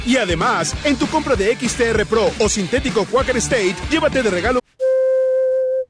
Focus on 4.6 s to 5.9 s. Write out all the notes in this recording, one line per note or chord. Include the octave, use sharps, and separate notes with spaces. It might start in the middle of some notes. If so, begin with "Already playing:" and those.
C5